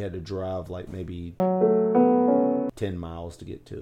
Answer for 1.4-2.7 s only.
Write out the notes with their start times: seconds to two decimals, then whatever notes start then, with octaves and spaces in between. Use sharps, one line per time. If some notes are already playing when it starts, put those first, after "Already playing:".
Already playing: F#3
1.61 A3
1.95 B3
2.28 C#4